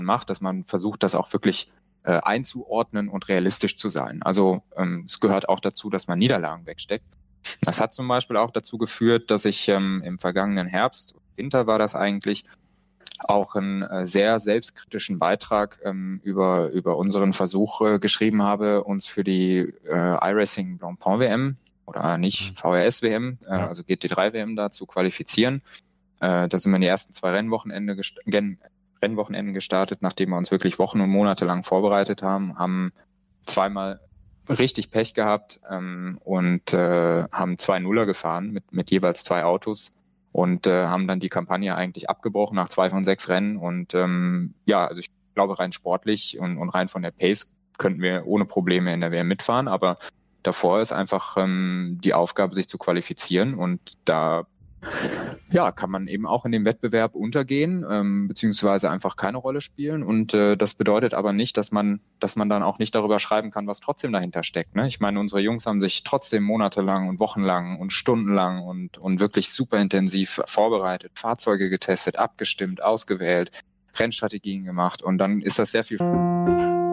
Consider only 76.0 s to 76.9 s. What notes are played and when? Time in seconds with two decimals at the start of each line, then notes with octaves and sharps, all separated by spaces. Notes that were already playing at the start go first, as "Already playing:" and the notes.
Already playing: F3
76.13 F3
76.46 F4